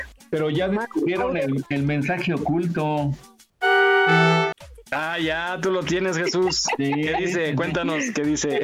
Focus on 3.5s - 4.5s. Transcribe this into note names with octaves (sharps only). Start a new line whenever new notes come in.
G4 A#4 F#5
E3 A4